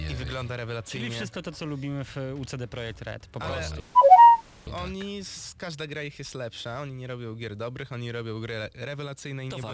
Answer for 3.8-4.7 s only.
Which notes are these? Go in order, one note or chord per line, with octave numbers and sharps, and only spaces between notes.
B5
C#5
F#5
A#5